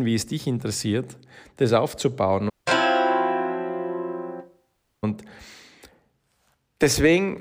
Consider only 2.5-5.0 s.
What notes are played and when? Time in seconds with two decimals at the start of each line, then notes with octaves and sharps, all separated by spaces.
2.67 F3 F#3 C4 E4